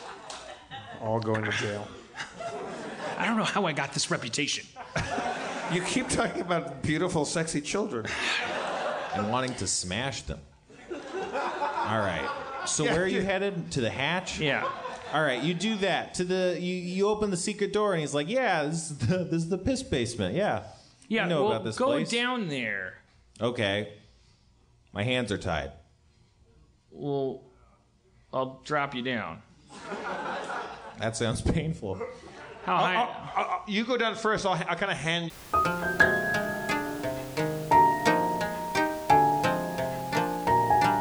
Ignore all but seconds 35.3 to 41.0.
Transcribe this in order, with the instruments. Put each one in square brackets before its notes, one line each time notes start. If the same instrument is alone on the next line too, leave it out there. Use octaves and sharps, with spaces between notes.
[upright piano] D#6
[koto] F3 [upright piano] F6
[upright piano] G6
[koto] G#3 C4 [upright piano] G#6
[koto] G#3
D4 G#4
C3
D#3 G#3
[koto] D3 [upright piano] A#5
[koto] F3 A#3 D#4
G#3
D#4 G4
[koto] D3 [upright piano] G#5
[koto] F3 G#3 C4
C3
F3 A#3 D4
[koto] A#2 [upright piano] A#5
[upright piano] G#5
[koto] G3 D4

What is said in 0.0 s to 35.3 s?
all going to jail. I don't know how I got this reputation. You keep talking about beautiful, sexy children. And wanting to smash them. All right. So where are you headed? To the hatch? Yeah. All right, you do that. To the you, you open the secret door and he's like, "Yeah, this is the, this is the piss basement. Yeah, Yeah. I know well, about this go place." down there. Okay, my hands are tied. Well, I'll drop you down. That sounds painful. How high? I'll- I'll- you go down first. I'll, I'll kind of hand